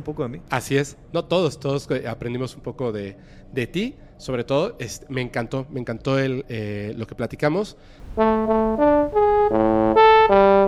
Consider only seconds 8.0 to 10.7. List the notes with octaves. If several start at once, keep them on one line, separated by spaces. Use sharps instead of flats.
A3
A3
D4
G#4
A2
A4
G3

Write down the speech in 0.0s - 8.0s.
poco de mí. Así es. No todos, todos eh, aprendimos un poco de, de ti. Sobre todo, este, me encantó, me encantó el, eh, lo que platicamos.